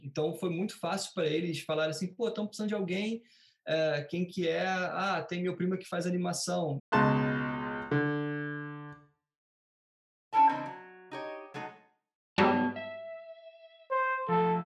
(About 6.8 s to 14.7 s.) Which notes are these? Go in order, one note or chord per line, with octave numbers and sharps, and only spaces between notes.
C#2 B2 G#3 A5 C6 F#6
D3
C#4 D4 E4 A4 A#4 A5
C#3 E3 A#3 C4 D4 D#4
F#3
D#4 G4 C#5
F#3 G#3 A3 D#4
G#2 F#3 G3 B3 A5
E5
C5
F3 A3 A4